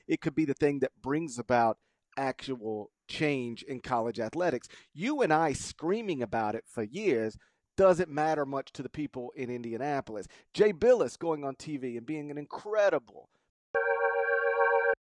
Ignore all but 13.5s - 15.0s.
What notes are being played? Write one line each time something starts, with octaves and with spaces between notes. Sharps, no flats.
A#4 C#5 G5